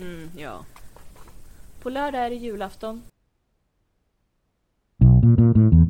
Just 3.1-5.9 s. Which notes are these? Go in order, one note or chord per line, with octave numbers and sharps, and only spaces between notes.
B1
A#2
A#2
A2
E2